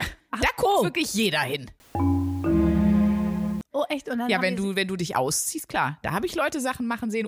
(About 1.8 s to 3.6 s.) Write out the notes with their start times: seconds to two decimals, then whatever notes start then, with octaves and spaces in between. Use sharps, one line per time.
1.95 F#2 C#4
2.44 D2 E3 F3 G#3 E4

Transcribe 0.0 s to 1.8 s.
Da guckt oh. wirklich jeder hin.